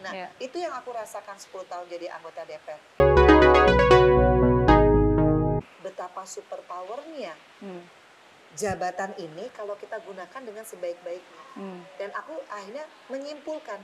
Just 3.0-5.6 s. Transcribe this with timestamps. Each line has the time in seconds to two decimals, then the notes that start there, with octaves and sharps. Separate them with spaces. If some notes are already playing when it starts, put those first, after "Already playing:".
Already playing: C#2 C#3 F#4 G#4 B4 C#5
3.16 C#2 F#4 B4
3.28 D#4 G#4
3.42 C#3 F#4 B4
3.54 G#4 C#5
3.67 B1 B4
3.79 C#5
3.91 B2 F#4 B4
4.17 B1
4.43 B2
4.67 G#1 D#4 G#4
4.94 G#1
5.18 D#3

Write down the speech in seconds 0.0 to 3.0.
Nah, Iya. itu yang aku rasakan 10 tahun jadi anggota DPR.